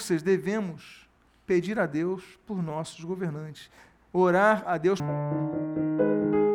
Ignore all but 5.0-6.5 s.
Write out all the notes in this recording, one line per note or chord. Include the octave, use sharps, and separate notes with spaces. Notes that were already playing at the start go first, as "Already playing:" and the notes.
Already playing: D3
D4
D#3
D#3
D#3
G#3 B4
D#3
G#4